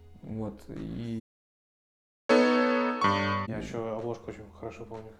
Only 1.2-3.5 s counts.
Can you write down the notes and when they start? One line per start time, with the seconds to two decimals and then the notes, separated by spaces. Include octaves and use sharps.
2.29 B3 D#4 A4 C#5
3.01 G2 C#6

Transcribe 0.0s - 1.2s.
Вот, и...